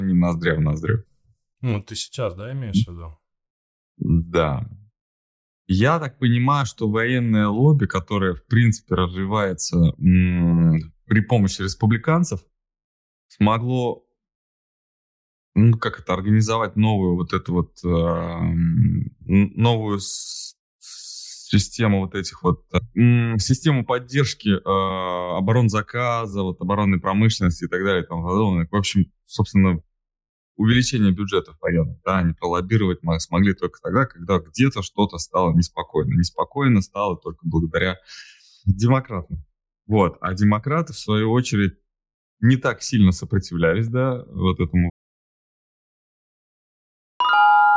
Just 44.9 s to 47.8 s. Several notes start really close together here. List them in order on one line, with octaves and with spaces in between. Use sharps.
B5 D#6 F6 G#5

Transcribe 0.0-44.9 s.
не ноздря в ноздрю. Ну, ты сейчас, да, имеешь в виду? Да. Я так понимаю, что военное лобби, которое, в принципе, развивается м- при помощи республиканцев, смогло ну, как это, организовать новую вот эту вот, э, новую систему вот этих вот, э, систему поддержки э, оборонзаказа, вот оборонной промышленности и так далее подобное. В общем, собственно, увеличение бюджетов военных, да, они пролоббировать смогли только тогда, когда где-то что-то стало неспокойно. Неспокойно стало только благодаря демократам. Вот. А демократы, в свою очередь, не так сильно сопротивлялись, да, вот этому